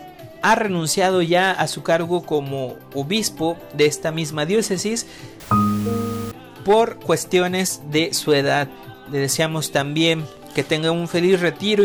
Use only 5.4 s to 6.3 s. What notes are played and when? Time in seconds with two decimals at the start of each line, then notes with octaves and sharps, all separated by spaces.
5.51 G#2 D#6
5.86 A#3